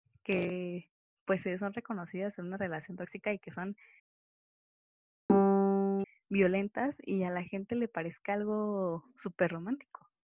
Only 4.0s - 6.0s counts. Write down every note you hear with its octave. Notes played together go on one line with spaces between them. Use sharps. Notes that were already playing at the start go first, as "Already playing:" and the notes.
G3